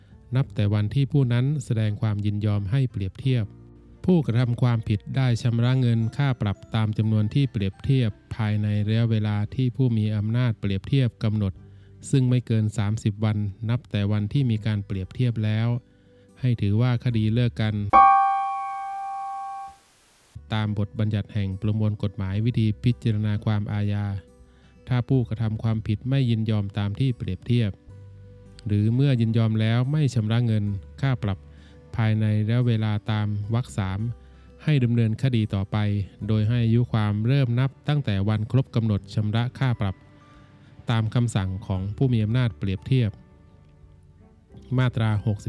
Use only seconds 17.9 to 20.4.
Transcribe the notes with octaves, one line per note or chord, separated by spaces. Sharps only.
G5 C#6 D6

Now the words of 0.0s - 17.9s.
นับแต่วันที่ผู้นั้นแสดงความยินยอมให้เปรียบเทียบผู้กระทำความผิดได้ชำระเงินค่าปรับตามจำนวนที่เปรียบเทียบ ภายในระยะเวลาที่ผู้มีอำนาจเปรียบเทียบกำหนดซึ่งไม่เกิน 30 วัน นับแต่วันที่มีการเปรียบเทียบแล้วให้ถือว่าคดีเลิกกัน